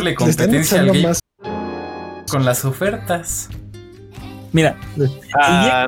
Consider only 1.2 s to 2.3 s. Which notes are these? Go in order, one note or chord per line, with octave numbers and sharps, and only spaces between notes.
F2 D#3 G#3 D4 F#4 G#5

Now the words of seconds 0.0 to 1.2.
Le- le competencia al game más.